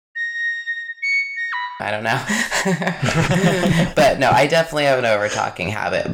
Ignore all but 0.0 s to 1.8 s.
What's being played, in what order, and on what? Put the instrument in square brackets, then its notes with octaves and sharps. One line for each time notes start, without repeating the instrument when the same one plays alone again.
[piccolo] A#6
C#7
A#6
B5